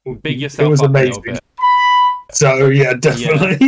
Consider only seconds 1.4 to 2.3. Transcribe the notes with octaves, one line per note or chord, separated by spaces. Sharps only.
B5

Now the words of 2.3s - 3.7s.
So yeah, definitely.